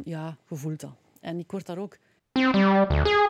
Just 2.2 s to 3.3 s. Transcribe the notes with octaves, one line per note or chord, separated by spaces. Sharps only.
C4
G3
D2
G#4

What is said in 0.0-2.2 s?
ja, gevoelt dat. En ik word daar ook